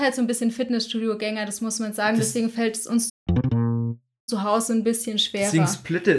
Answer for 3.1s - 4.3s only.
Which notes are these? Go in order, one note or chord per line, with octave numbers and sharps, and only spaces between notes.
F2
B2
C3
A#2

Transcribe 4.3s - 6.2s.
zu Hause ein bisschen schwerer. Deswegen splittet